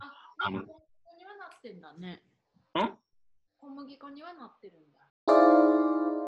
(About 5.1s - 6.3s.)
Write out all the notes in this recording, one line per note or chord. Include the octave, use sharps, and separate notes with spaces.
D#4 E4 G#4 C5 D5 F5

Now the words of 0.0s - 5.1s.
あ、あの小麦粉にはなってんだね。ん？小麦粉にはなってるんだ。